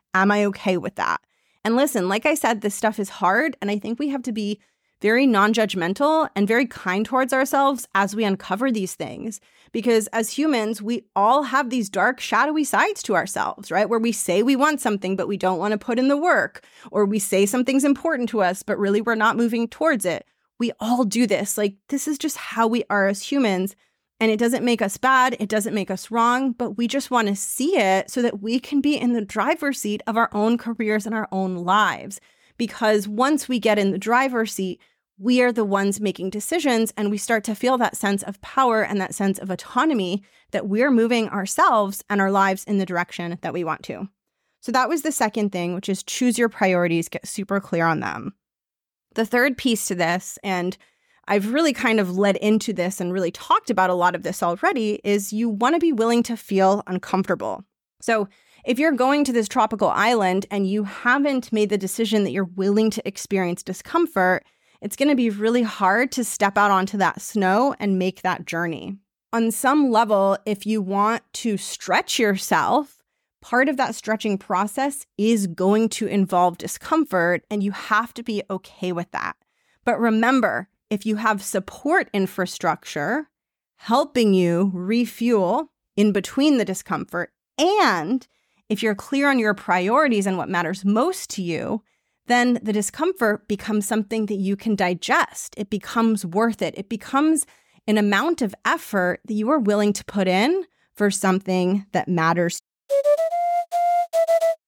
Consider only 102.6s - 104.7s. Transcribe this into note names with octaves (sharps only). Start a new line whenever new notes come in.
C#5
D5
E5
F5
F5
E5
E5
E5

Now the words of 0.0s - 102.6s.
Am I okay with that? And listen, like I said, this stuff is hard. And I think we have to be very non judgmental, and very kind towards ourselves as we uncover these things. Because as humans, we all have these dark, shadowy sides to ourselves, right? Where we say we want something, but we don't want to put in the work, or we say something's important to us, but really we're not moving towards it. We all do this. Like, this is just how we are as humans. And it doesn't make us bad, it doesn't make us wrong, but we just want to see it so that we can be in the driver's seat of our own careers and our own lives. Because once we get in the driver's seat, we are the ones making decisions and we start to feel that sense of power and that sense of autonomy that we're moving ourselves and our lives in the direction that we want to. So that was the second thing, which is choose your priorities, get super clear on them. The third piece to this, and I've really kind of led into this and really talked about a lot of this already, is you want to be willing to feel uncomfortable. So, if you're going to this tropical island and you haven't made the decision that you're willing to experience discomfort, it's going to be really hard to step out onto that snow and make that journey. On some level, if you want to stretch yourself, part of that stretching process is going to involve discomfort, and you have to be okay with that. But remember, if you have support infrastructure helping you refuel in between the discomfort, and if you're clear on your priorities and what matters most to you, then the discomfort becomes something that you can digest. It becomes worth it. It becomes an amount of effort that you are willing to put in for something that matters